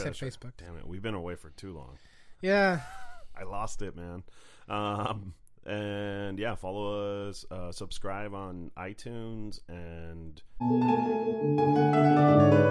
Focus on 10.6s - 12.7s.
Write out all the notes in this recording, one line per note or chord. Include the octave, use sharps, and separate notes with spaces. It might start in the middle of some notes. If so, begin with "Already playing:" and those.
Already playing: B2 G#5 A5
A4
A5
A3 G#5
A3
A3
D3
D3 G#5
A3 F#5
D3 E5
F#5
D3
D5
G#2 D5
C#5
G#3
B4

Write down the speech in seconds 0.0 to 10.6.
said that's right. Facebook. Damn it, we've been away for too long. yeah. I lost it, man. Um, and yeah, follow us, uh, subscribe on iTunes, and